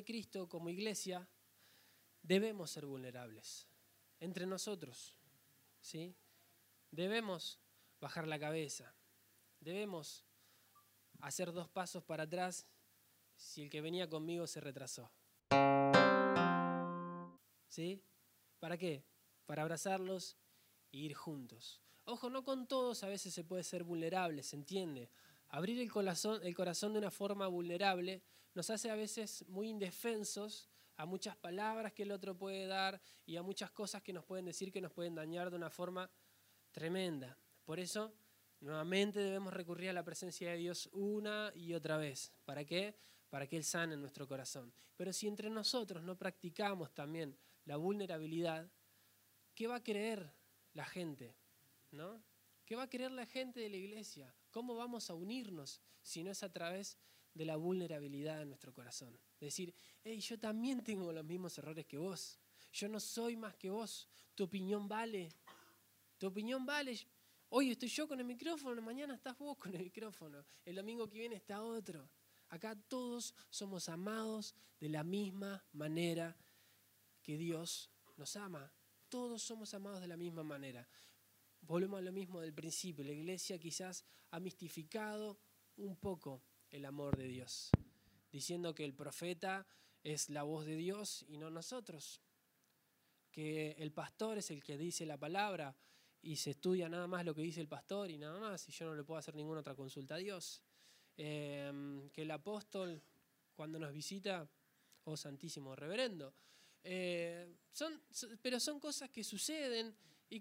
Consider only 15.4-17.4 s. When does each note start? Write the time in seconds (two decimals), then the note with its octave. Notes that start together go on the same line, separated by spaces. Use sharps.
15.51 C#3
15.93 G3 C4
16.36 F3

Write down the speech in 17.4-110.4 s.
¿Sí? ¿Para qué? Para abrazarlos e ir juntos. Ojo, no con todos a veces se puede ser vulnerable, ¿se entiende? Abrir el corazón, el corazón de una forma vulnerable nos hace a veces muy indefensos a muchas palabras que el otro puede dar y a muchas cosas que nos pueden decir que nos pueden dañar de una forma tremenda. Por eso, nuevamente debemos recurrir a la presencia de Dios una y otra vez. ¿Para qué? Para que Él sane nuestro corazón. Pero si entre nosotros no practicamos también la vulnerabilidad, ¿qué va a creer la gente? ¿No? ¿Qué va a creer la gente de la iglesia? ¿Cómo vamos a unirnos si no es a través de la vulnerabilidad de nuestro corazón? Decir, hey, yo también tengo los mismos errores que vos. Yo no soy más que vos. Tu opinión vale. Tu opinión vale. Hoy estoy yo con el micrófono, mañana estás vos con el micrófono, el domingo que viene está otro. Acá todos somos amados de la misma manera que Dios nos ama. Todos somos amados de la misma manera. Volvemos a lo mismo del principio. La iglesia quizás ha mistificado un poco el amor de Dios, diciendo que el profeta es la voz de Dios y no nosotros, que el pastor es el que dice la palabra y se estudia nada más lo que dice el pastor y nada más, y yo no le puedo hacer ninguna otra consulta a Dios, em, que el apóstol cuando nos visita, oh Santísimo Reverendo, eh, son, pero son cosas que suceden y